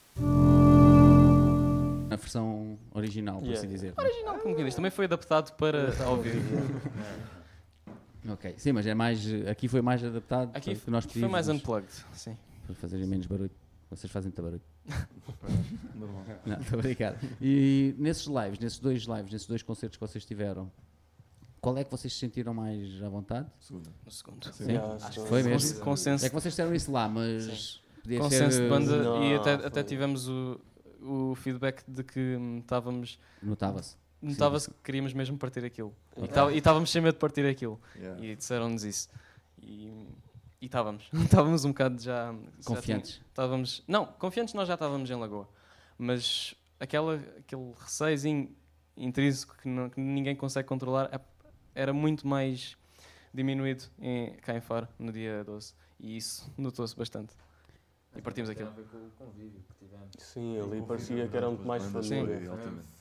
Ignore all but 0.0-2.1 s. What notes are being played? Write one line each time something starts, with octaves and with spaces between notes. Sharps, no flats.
F1 D4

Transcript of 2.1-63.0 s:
na versão original, por Yeah. assim dizer. Original, como quem diz, também foi adaptado para ao vivo. Ok, sim, mas é mais. Aqui foi mais adaptado Aqui que nós foi mais pedimos, unplugged, sim. para fazerem menos barulho. Vocês fazem muito barulho. Não, estou a brincar. E nesses lives, nesses dois lives, nesses dois concertos que vocês tiveram, qual é que vocês se sentiram mais à vontade? Segunda. No segundo. Sim. Yeah, Acho sim. que Foi mesmo? Consenso, É que vocês disseram isso lá, mas podia consenso ser de banda Não, e até, até tivemos o, o feedback de que hum, estávamos Notava-se. notava-se que queríamos mesmo partir aquilo. Tava- E estávamos sem medo de partir aquilo. Yeah. E disseram-nos isso. E e estávamos. Estávamos um bocado já. já Confiantes. tinha- Estávamos. Não, confiantes nós já estávamos em Lagoa. Mas aquela, aquele receiozinho intrínseco que, não- que ninguém consegue controlar é- era muito mais diminuído em, cá em Faro no dia 12. E isso notou-se bastante. E partimos aquilo. com o convívio que tivemos. Sim, ali parecia que era muito mais família. altamente.